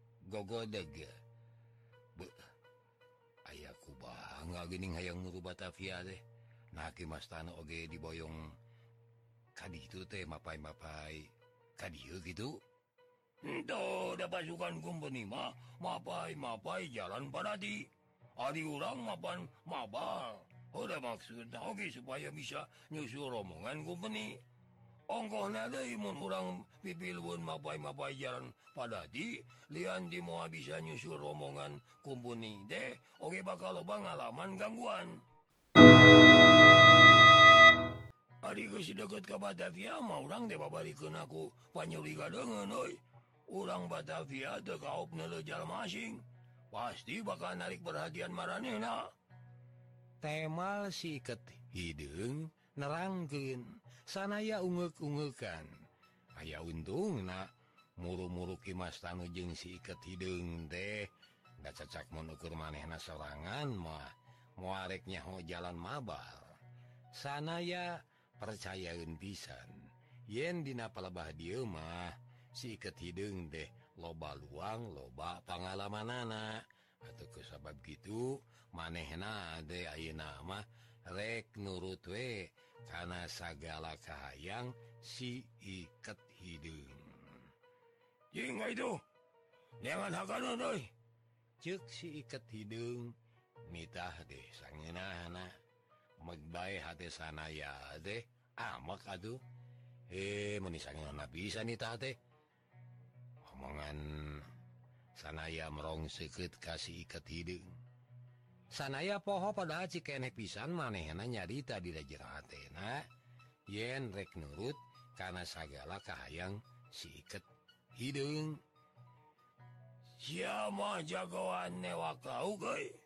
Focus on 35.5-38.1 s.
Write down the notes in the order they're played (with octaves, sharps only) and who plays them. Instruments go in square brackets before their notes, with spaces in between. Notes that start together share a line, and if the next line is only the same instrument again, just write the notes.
[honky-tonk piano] E2 G#2 B2 [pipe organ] E5 D#6